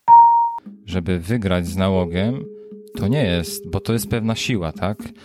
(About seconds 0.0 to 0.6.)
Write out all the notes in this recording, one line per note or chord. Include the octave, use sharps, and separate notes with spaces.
A#5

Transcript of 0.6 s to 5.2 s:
żeby wygrać z nałogiem, to nie jest, bo to jest pewna siła, tak?